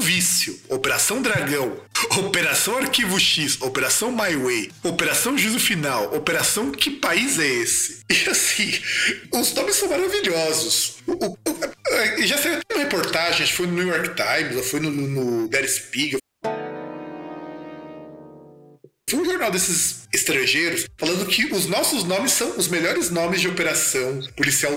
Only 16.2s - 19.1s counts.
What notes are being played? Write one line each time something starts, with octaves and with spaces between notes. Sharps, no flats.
D#2 D3 F3 A3 B3 D#4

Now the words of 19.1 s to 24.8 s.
foi um jornal desses estrangeiros, falando que os nossos nomes são os melhores nomes de operação policial